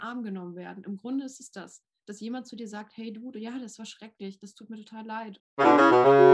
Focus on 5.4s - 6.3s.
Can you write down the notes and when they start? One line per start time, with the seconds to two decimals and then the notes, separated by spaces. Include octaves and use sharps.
5.59 C#3
5.63 B2 D3 E4
5.72 D4
5.77 C#3 E4
5.91 B2
6.04 C#3
6.18 F#4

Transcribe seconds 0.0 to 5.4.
Arm genommen werden. Im Grunde ist es das, dass jemand zu dir sagt, hey du, ja, das war schrecklich, das tut mir total leid.